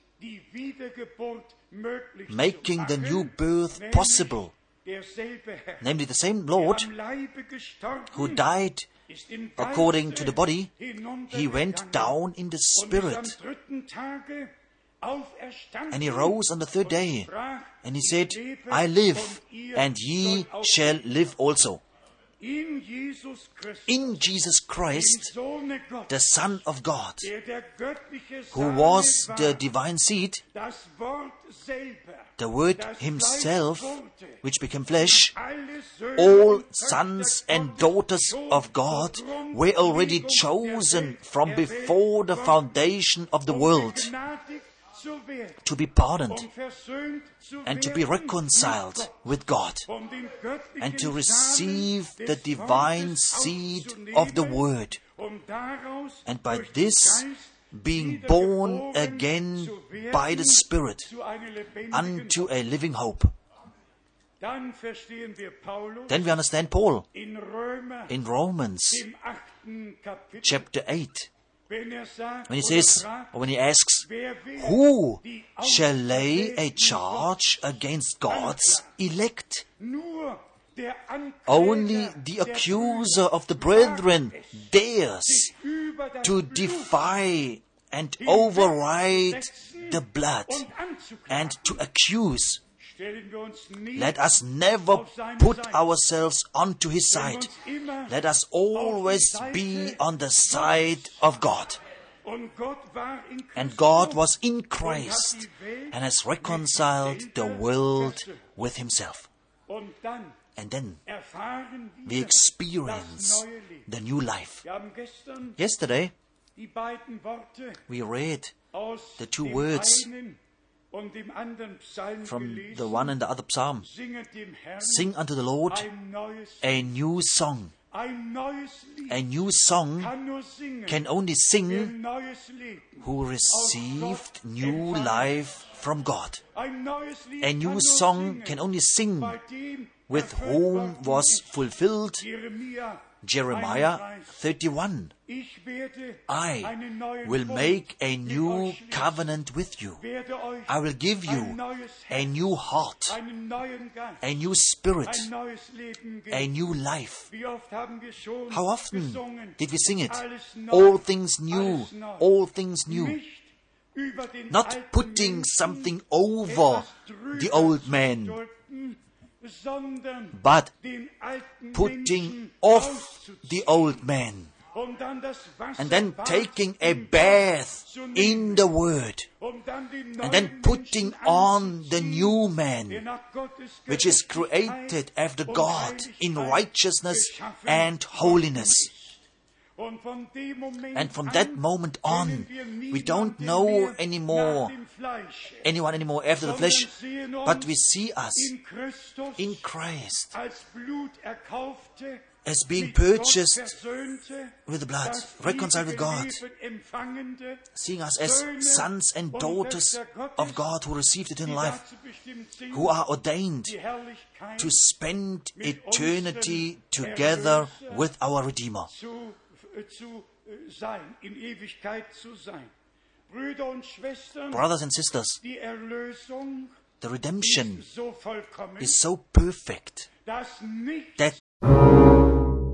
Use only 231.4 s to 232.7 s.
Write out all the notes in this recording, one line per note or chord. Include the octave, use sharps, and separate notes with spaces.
C2 C#3